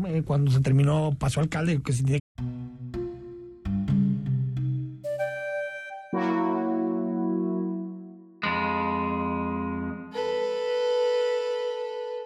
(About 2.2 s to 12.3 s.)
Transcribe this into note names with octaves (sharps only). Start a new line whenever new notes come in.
B2
F4
G2
C#3 G3
C3
D#4
D5
D5 G5
F#3 A#3 E4 F#4
F2 G#3
A4 B4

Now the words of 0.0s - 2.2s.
eh, cuando se terminó Paso Alcalde, que se tiene